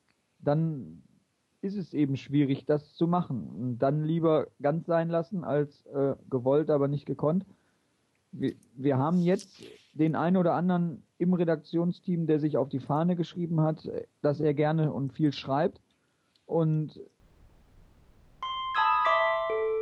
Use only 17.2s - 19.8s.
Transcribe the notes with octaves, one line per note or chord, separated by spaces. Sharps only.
C6
A5 B5 D#6 E6 G#6
E5 C6 D6 B6
A4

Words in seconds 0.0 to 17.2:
dann ist es eben schwierig, das zu machen. Und dann lieber ganz sein lassen als äh, gewollt, aber nicht gekonnt. wir, wir haben jetzt den einen oder anderen im Redaktionsteam, der sich auf die Fahne geschrieben hat, dass er gerne und viel schreibt. Und